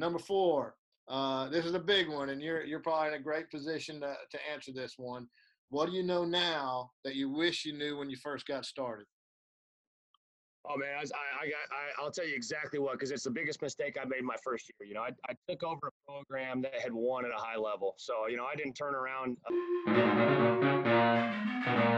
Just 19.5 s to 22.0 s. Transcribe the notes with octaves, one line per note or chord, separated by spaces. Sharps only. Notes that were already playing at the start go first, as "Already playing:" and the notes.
Already playing: F4
G#2
A#2 F#4
G#2
A#2
C#3
A#2
C#3
A#2 F4
A#3
G#3
B3
B3
B2
A#2 G#3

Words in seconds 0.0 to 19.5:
number four. Uh, this is a big one, and you're you're probably in a great position to to answer this one. What do you know now that you wish you knew when you first got started? Oh man, I, I got. I, will tell you exactly what because it's the biggest mistake I made my first year. You know, I, I took over a program that had won at a high level, so you know I didn't turn around a,